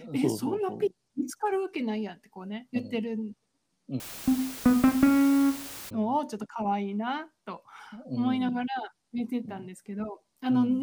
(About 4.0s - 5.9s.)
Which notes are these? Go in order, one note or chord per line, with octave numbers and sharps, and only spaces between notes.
C4
B3
C4
C#4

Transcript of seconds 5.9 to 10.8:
のをちょっと可愛いなと思いながら見てたんですけど、あの、うん。